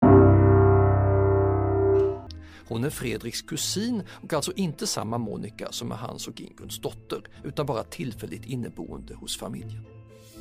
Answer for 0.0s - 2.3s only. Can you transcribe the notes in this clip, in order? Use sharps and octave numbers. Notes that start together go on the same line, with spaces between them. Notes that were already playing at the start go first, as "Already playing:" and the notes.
C2 G2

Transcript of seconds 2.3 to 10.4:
Hon är Fredriks kusin och alltså inte samma Monica som är hans och Inguns dotter utan bara tillfälligt inneboende hos familjen.